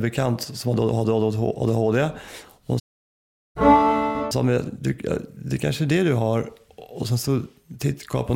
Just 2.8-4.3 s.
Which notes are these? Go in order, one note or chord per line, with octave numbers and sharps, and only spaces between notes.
A3 D4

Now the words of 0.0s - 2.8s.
bekant som hade, hade ADHD. Hon